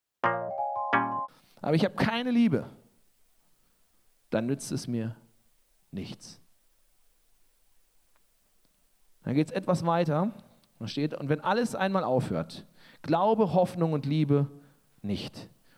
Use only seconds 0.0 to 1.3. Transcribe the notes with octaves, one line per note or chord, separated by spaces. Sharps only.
A#2 F3 A#3 C#5
F5
D#5
G5
F5 G#5
G#5 C6
A#2 G3 C#4 G#5 C6
C6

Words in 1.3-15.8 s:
aber ich habe keine Liebe, dann nützt es mir nichts. Dann geht es etwas weiter. Da steht, und wenn alles einmal aufhört, Glaube, Hoffnung und Liebe nicht.